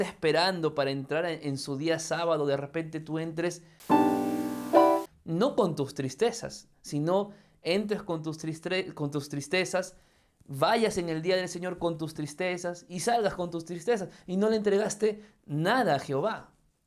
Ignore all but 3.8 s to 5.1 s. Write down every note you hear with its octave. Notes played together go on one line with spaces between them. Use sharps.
B1 G#2 D4 G4 A5
E4 G4 D5 F#5 B5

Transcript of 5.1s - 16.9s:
no con tus tristezas, sino entres con tus, con tus tristezas vayas en el día del Señor con tus tristezas y salgas con tus tristezas y no le entregaste nada a Jehová.